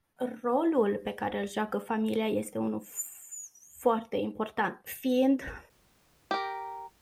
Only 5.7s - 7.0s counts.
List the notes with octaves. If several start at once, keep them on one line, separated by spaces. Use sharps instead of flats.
G4 A#4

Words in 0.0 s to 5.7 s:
Rolul pe care îl joacă familia este unul foarte important, fiind